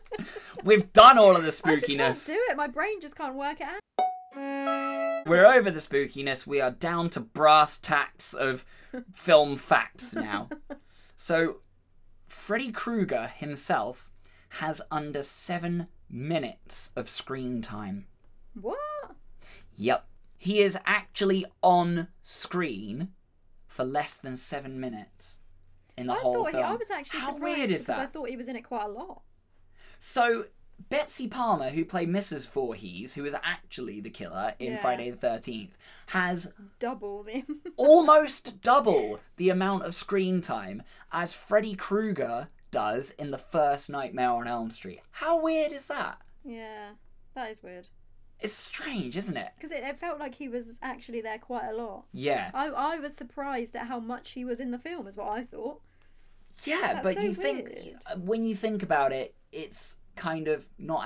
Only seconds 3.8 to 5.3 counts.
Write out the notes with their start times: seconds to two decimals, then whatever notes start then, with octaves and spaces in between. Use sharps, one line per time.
3.99 F#5
4.35 C#4
4.67 E5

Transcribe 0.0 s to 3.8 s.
We've done all of the I just can't spookiness. do it. My brain just can't work it out.